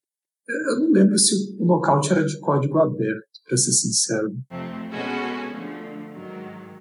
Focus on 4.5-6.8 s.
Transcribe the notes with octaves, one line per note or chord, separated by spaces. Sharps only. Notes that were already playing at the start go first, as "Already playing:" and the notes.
Already playing: F2 C3 F3 A3 C4
B2 G#3 C#4 F#4 A4
D3 F3 A3
G#2 D#3 F#3